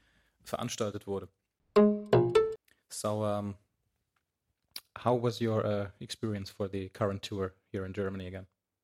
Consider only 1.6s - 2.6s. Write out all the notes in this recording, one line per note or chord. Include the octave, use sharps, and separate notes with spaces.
G#3
A#1
A4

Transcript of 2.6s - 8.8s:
So, um, how was your uh, experience for the current tour here in Germany again?